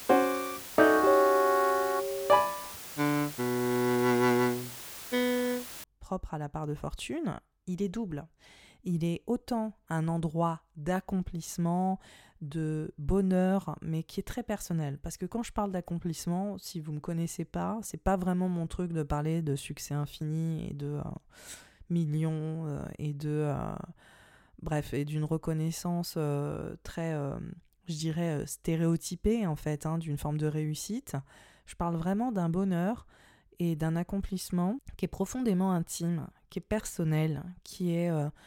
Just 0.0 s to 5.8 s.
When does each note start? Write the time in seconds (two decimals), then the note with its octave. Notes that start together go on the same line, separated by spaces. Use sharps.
0.09 C#4 F#4 C5 D6
0.78 C#4 D#4 F#4 A4 D5 E5 G6
1.04 G4 C#5
2.30 D5 G#5 B5
2.98 D3
3.39 B2
5.13 B3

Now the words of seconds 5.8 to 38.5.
propre à la part de fortune, il est double. Il est autant un endroit d'accomplissement, de bonheur, mais qui est très personnel. Parce que quand je parle d'accomplissement, si vous ne me connaissez pas, c'est pas vraiment mon truc de parler de succès infini et de euh, millions euh, et de. Euh, bref, et d'une reconnaissance très, je dirais, stéréotypée en fait, hein, d'une forme de réussite. Je parle vraiment d'un bonheur et d'un accomplissement qui est profondément intime, qui est personnel, qui est euh,